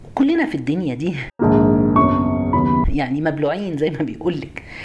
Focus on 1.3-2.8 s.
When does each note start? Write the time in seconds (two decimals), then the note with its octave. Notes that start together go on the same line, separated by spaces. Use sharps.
1.39 A#1 G#2 D#3 A#3
1.96 F#2 C#3 F#3 B3 C#6
2.53 D#2 C#3 F#3 B3 B5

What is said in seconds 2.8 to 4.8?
يعني مبلوعين زي ما بيقول لك